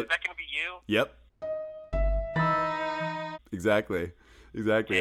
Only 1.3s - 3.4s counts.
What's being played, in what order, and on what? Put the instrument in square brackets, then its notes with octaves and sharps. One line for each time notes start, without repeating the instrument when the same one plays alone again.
[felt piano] D#5
[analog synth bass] G1 [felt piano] E5
[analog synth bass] E3 [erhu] D#4 [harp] B5 E6 [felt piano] A6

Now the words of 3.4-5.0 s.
Exactly. Exactly.